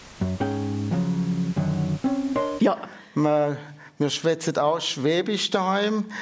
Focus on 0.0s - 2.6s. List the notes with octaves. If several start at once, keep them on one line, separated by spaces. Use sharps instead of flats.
F#2
G#2 C#4 G#4 G5
C#3 F3 F#3
F#2 D3 D#3 F#3
C4 C#4
D4 A#4 C#5 D#5 C6